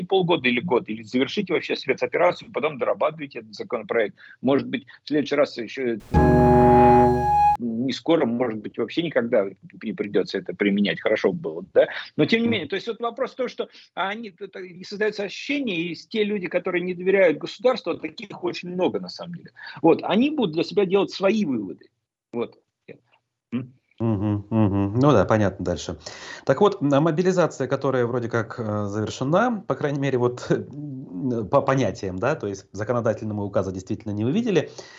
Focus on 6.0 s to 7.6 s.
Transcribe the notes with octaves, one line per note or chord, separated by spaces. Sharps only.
D2 B2 D3 E3 G#5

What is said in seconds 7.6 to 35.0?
не скоро, может быть, быть, вообще никогда не придется это применять, хорошо было, да. Но тем не менее, то есть вот вопрос в том, что они, это, создается ощущение, и те люди, которые не доверяют государству, таких очень много на самом деле. Вот, они будут для себя делать свои выводы. Вот. Угу, угу. Ну да, понятно дальше. Так вот, мобилизация, которая вроде как э, завершена, по крайней мере, вот по понятиям, да, то есть законодательного указа действительно не увидели.